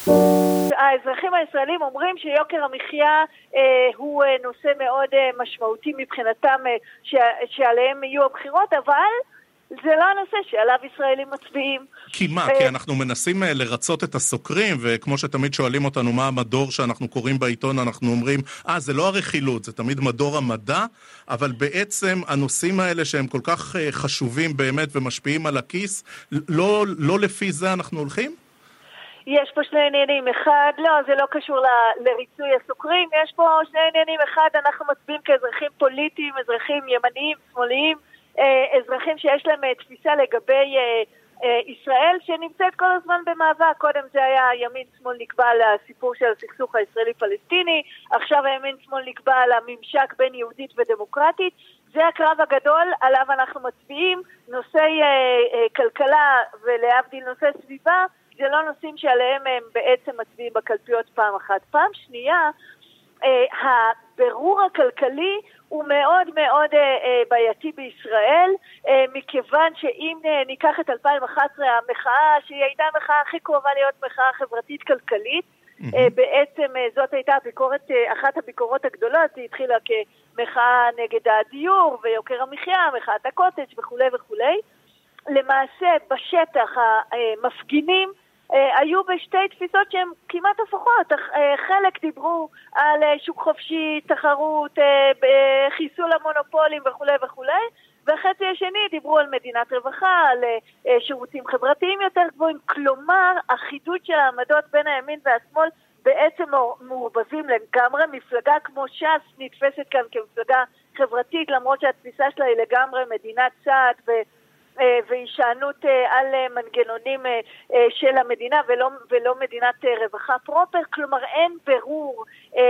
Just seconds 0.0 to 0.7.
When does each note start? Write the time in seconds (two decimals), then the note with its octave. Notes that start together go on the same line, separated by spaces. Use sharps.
0.07 F#3 D4 F#4 A#4